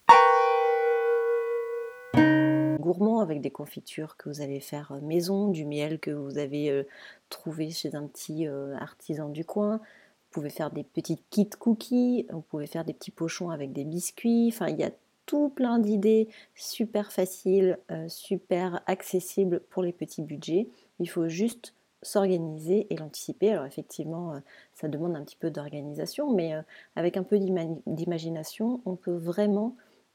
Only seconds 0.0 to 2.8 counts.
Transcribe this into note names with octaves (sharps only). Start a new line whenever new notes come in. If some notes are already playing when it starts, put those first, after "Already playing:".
A#4 B4 G5 A5 A#5 C#6
C#3 D#4